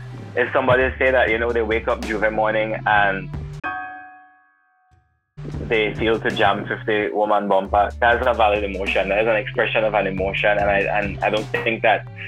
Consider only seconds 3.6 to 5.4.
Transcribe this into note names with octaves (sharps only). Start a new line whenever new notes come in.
F#5 C#6 D#6 G6 G#6 D#7